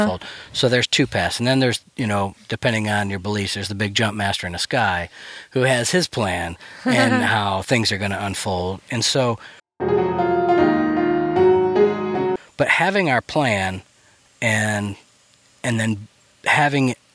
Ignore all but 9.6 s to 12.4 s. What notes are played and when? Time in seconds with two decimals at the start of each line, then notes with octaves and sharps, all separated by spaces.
9.80 F2 C3 F3 G#3 F#4
9.88 G#4
9.97 F#3 F#4
10.19 F4
10.49 F4
10.58 D#2 D#3 G#3 D#4
10.97 F4
11.36 G#2 F#3 F#4
11.75 G#3 G#4
12.14 C#3 F#3 G#3 F#4